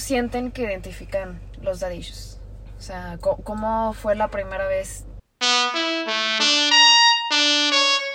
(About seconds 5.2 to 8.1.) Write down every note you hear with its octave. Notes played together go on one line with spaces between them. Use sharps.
B3
E4
A3
D4
A#5
D4
C#5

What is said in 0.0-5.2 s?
sienten que identifican los daddy issues? O sea, ¿cómo fue la primera vez,